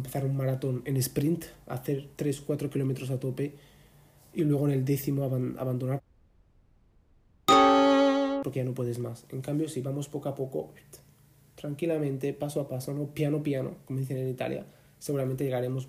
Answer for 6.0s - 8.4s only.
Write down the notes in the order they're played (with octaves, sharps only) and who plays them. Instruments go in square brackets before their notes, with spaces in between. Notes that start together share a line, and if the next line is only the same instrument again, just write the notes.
[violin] C#4 [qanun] G4 A4 C#5 [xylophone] D#6